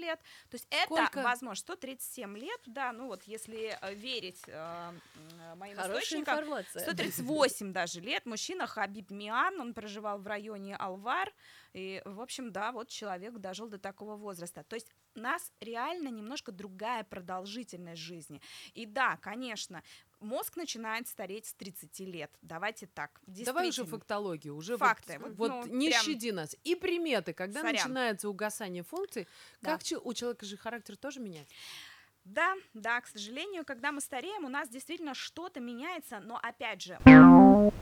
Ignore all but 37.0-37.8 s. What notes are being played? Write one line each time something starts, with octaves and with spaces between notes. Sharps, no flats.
D#3 C4
F3
G3
G#3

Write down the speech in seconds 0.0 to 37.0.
лет, то есть это Сколько? возможно, 137 лет, да, ну вот если э, верить м, моим Хорошая источникам, информация. 138 даже лет, мужчина Хабиб Миан, он проживал в районе Алвар, и, в общем, да, вот человек дожил до такого возраста. То есть у нас реально немножко другая продолжительность жизни. И да, конечно, мозг начинает стареть с 30 лет. Давайте так. Давай уже фактологию, уже Факты. вот, Вот, ну, не прям- щади нас. И приметы, когда Сорян. начинается угасание функций, Да. как у человека же характер тоже меняется. Да, да, к сожалению, когда мы стареем, у нас действительно что-то меняется, но опять же,